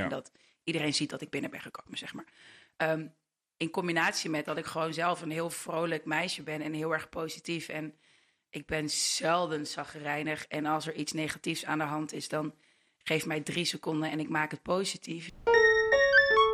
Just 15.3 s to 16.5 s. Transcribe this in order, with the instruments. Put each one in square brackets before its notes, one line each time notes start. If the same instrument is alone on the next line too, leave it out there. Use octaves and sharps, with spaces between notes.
[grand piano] A#4
[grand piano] A4 [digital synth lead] A#6
[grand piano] C#5 [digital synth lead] A#6
[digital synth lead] G6
A6
[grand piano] A4
[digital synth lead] C#6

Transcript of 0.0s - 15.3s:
En dat iedereen ziet dat ik binnen ben gekomen, zeg maar. Ehm, in combinatie met dat ik gewoon zelf een heel vrolijk meisje ben en heel erg positief. En ik ben zelden zagrijnig. En als er iets negatiefs aan de hand is, dan geef mij drie seconden en ik maak het positief.